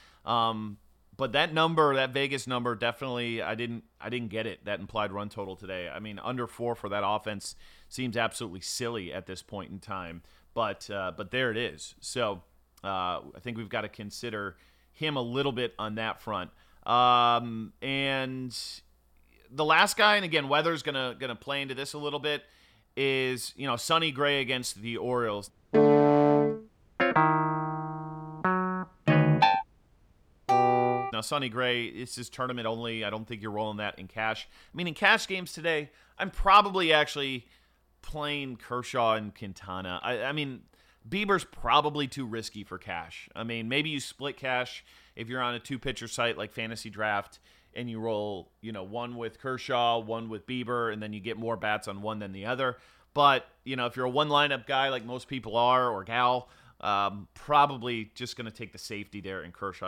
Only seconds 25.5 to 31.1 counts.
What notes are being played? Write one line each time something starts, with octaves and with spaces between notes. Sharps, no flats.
D3 A3
C4 F4 C#5
D#3 E4
F#3
D2 D#3 B4 C#5 D#5
G5 A5
B2 G4